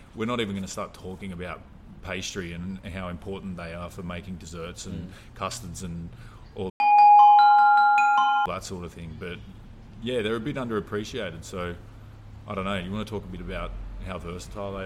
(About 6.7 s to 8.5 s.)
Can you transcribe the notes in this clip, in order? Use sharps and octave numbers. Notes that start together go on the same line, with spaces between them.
G#5
G#5
C6
F6
F6
F6
F6 D#7
C6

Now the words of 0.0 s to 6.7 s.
we're not even going to start talking about pastry and how important they are for making desserts and custards and all